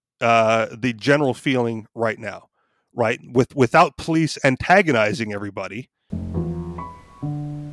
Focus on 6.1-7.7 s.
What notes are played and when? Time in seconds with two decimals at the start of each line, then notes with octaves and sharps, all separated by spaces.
6.12 F1
6.34 E2 F3
6.78 B5 C#6
7.22 D3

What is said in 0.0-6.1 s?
uh, the general feeling right now. Right, with without police antagonizing everybody,